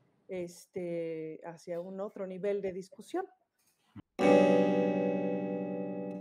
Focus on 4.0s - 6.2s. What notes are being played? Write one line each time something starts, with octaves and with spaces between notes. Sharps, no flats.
B1 G2 C#3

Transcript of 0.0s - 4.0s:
este, hacia un otro nivel de discusión.